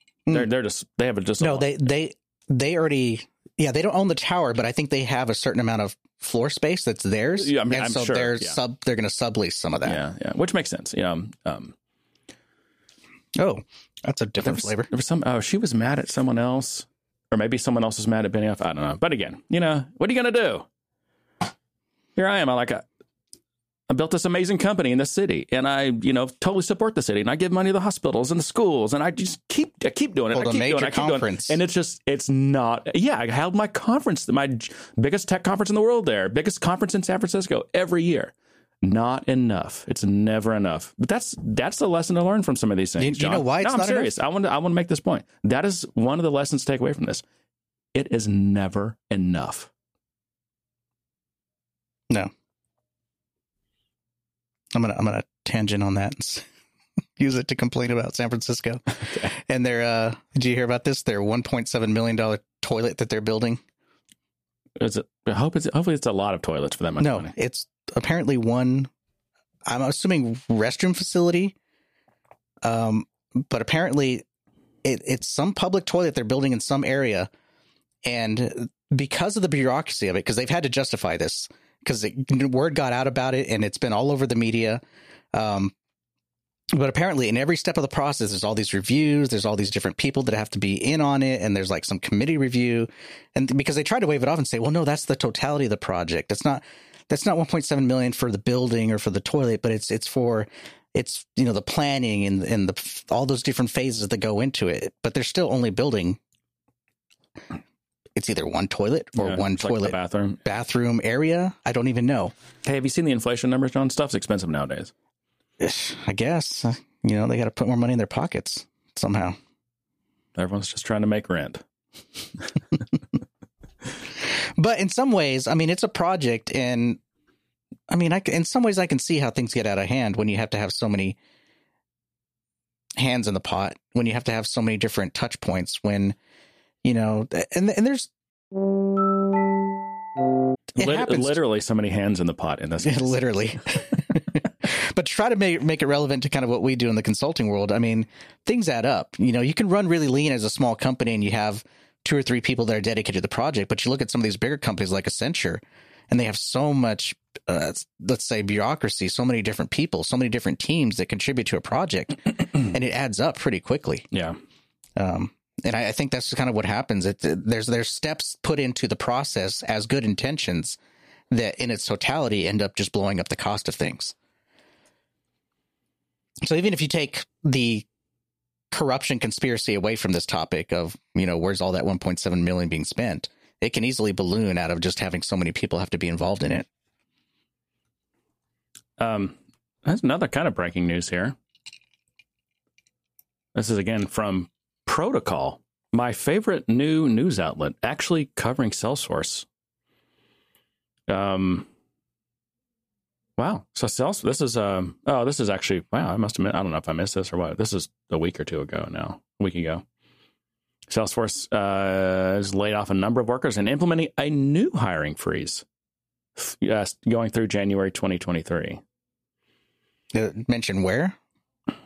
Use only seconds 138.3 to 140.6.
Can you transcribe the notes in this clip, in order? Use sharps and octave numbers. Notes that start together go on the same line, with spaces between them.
G3
E6
A5 B6
C3 F5